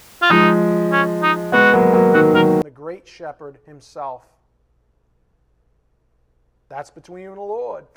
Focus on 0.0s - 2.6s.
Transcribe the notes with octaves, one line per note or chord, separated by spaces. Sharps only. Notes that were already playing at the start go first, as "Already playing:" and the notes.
F4
F3 G#3 D#4
C#4
D#4
G#3 B3 F#4
F#3 A#3
F#3 A#3
D#3 F#3 F#4
D#3 F#3 A#4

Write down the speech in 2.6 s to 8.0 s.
the great shepherd himself. That's between you and the Lord.